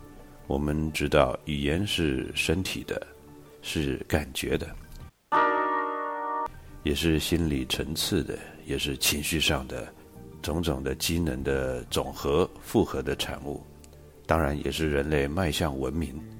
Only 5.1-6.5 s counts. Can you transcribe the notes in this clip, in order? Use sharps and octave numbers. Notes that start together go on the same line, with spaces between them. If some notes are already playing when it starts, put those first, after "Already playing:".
D4 D#4 F#4 A#4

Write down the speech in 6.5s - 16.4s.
也是心理层次的，也是情绪上的种种的机能的总和复合的产物。当然，也是人类迈向文明